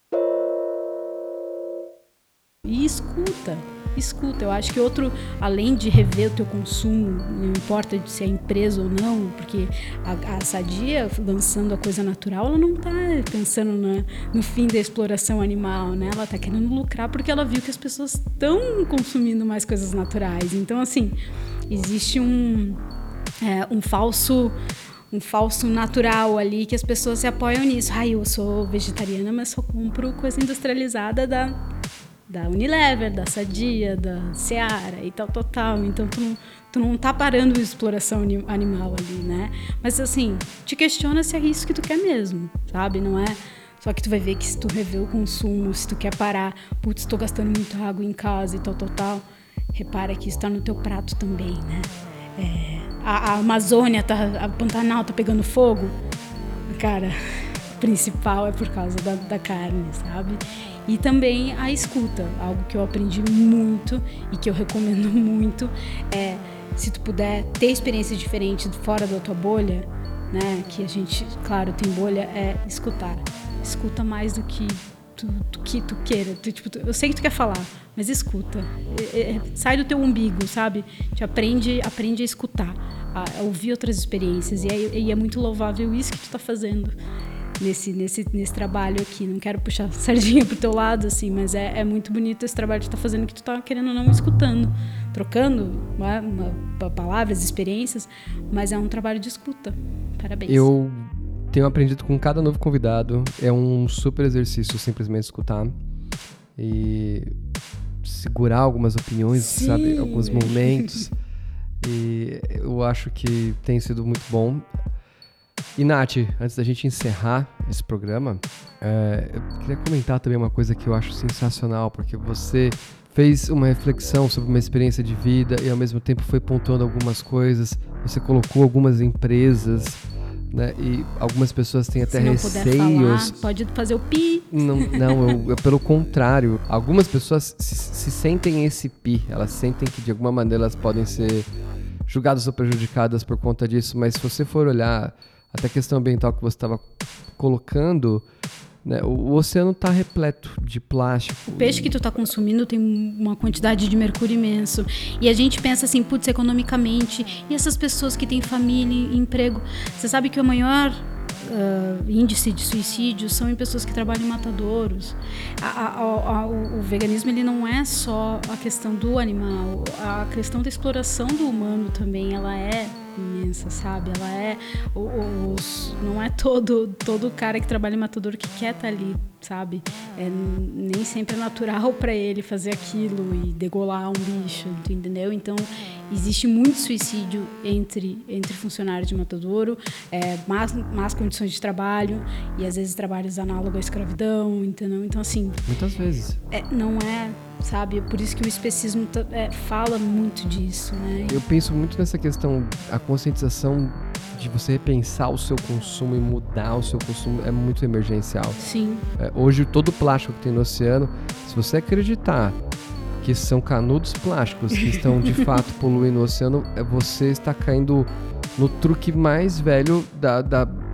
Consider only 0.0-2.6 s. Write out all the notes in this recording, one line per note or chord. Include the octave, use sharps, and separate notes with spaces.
F4 A#4 C5 C#5 D#5 E5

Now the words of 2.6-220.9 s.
E escuta escuta. Eu acho que outro, além de rever o teu consumo, não importa se é empresa ou não, porque a, a Sadia, lançando a coisa natural, ela não está pensando na, no fim da exploração animal, né? Ela está querendo lucrar porque ela viu que as pessoas estão consumindo mais coisas naturais. Então, assim, existe um, é, um falso um falso natural ali que as pessoas se apoiam nisso. Ai, eu sou vegetariana, mas só compro coisa industrializada da da Unilever, da Sadia, da Seara e tal, total. Então tu não, tu não tá parando a exploração animal ali, né? Mas assim, te questiona se é isso que tu quer mesmo, sabe? Não é só que tu vai ver que se tu rever o consumo, se tu quer parar, putz, estou gastando muita água em casa e tal, tal, tal, repara que isso está no teu prato também, né? É, a, a Amazônia, tá, a Pantanal tá pegando fogo, cara, principal é por causa da, da carne, sabe? E também a escuta, algo que eu aprendi muito e que eu recomendo muito é se tu puder ter experiências diferentes fora da tua bolha, né? Que a gente, claro, tem bolha, é escutar. Escuta mais do que tu, do que tu queira. Tu, tipo, tu, eu sei que tu quer falar, mas escuta. É, é, sai do teu umbigo, sabe? Te aprende, aprende a escutar, a, a ouvir outras experiências. E é, e é muito louvável isso que tu tá fazendo nesse, nesse, nesse trabalho aqui. Não quero puxar sardinha pro teu lado, assim, mas é, é muito bonito esse trabalho que tu tá fazendo que tu tá querendo ou não escutando, trocando uma, uma, palavras, experiências, mas é um trabalho de escuta. Parabéns. Eu tenho aprendido com cada novo convidado. É um super exercício simplesmente escutar e segurar algumas opiniões, Sim. sabe? Alguns momentos. e eu acho que tem sido muito bom. E Nath, antes da gente encerrar esse programa, é, eu queria comentar também uma coisa que eu acho sensacional, porque você fez uma reflexão sobre uma experiência de vida e ao mesmo tempo foi pontuando algumas coisas. Você colocou algumas empresas, né? E algumas pessoas têm até Se não receios. Falar, pode fazer o pi. Não, não eu, eu, pelo contrário. Algumas pessoas se, se sentem esse pi. Elas sentem que de alguma maneira elas podem ser julgadas ou prejudicadas por conta disso. Mas se você for olhar até a questão ambiental que você estava colocando, né, o, o, oceano está repleto de plástico. O peixe que tu está consumindo tem uma quantidade de mercúrio imenso. E a gente pensa assim, putz, economicamente, e essas pessoas que têm família e emprego? Você sabe que o maior uh, índice de suicídio são em pessoas que trabalham em matadouros. A, a, a, o, o, veganismo ele não é só a questão do animal, a questão da exploração do humano também, ela é imensa, sabe? Ela é os, não é todo todo cara que trabalha em matador que quer estar tá ali, sabe? É, nem sempre é natural para ele fazer aquilo e degolar um bicho, entendeu? Então existe muito suicídio entre entre funcionários de matadouro, é, más, más condições de trabalho e às vezes trabalhos análogos à escravidão, entendeu? Então assim, muitas vezes. É, não é sabe? É por isso que o especismo é, fala muito disso, né? Eu penso muito nessa questão, a conscientização de você repensar o seu consumo e mudar o seu consumo é muito emergencial. Sim. É, hoje, todo o plástico que tem no oceano, se você acreditar que são canudos plásticos que estão de fato poluindo o oceano, é, você está caindo no truque mais velho da, da